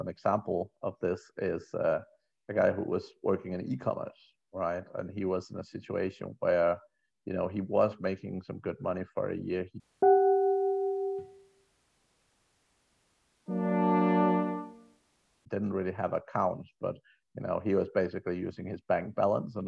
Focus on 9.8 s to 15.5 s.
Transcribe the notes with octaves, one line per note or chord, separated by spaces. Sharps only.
G4 F#5
F#3 A#3 D4